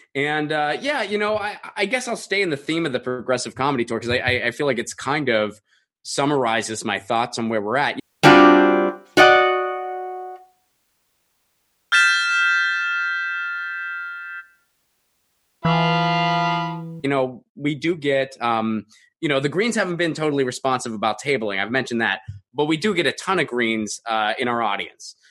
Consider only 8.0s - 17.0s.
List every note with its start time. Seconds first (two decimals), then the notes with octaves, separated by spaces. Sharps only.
8.23 G3 C4 D4 F4 F#4
9.17 F#4 D5 D#5 F#5
11.92 F6 G6 A6 B6 E7
15.65 E3 F3 F5 B5